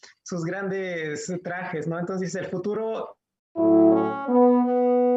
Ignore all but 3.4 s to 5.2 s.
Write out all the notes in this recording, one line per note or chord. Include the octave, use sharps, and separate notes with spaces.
A2 F#3 E4
C#4
B3
B3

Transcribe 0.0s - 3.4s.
sus grandes trajes, ¿no? Entonces el futuro